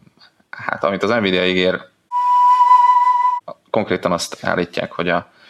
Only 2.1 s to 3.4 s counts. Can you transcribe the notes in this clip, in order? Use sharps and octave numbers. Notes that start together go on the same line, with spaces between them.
B5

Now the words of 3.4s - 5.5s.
konkrétan azt állítják, hogy a